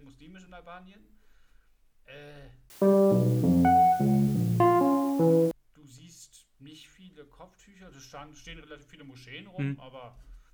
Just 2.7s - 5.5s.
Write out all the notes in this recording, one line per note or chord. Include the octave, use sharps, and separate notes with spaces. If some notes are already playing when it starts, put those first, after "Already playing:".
G3
B1
F2
F#5
C#2
A#1
F4
C#4
E3